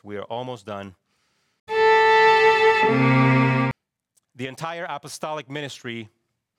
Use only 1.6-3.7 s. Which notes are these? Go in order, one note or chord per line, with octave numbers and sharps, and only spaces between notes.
G4 A4
C3 A#3